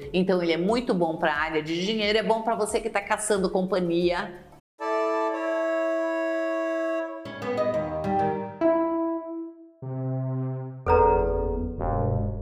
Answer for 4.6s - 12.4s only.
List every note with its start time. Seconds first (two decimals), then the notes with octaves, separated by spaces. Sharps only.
4.80 E4 A4 D5 A5
5.33 E4 C#5
7.25 C#4
7.42 B3
7.57 D#5
7.74 D#2
8.04 G3
8.19 D#3
8.61 E4
9.82 C3
10.87 F#1 E2 A4 B4 A#5
11.78 E1 G2